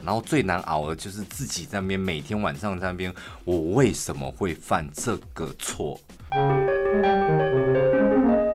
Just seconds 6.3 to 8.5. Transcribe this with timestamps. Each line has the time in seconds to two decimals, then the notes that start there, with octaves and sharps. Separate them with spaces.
6.32 C#3 G5
6.50 G4
6.68 C#5
6.85 G4
6.93 G#3
7.03 G3 G5
7.22 G4
7.28 D#3
7.39 C#5
7.52 C3
7.57 G4
7.66 C3
7.75 C#3 C5
7.93 C#4
7.99 G#3
8.11 C4 G#4
8.22 A#3
8.29 D#5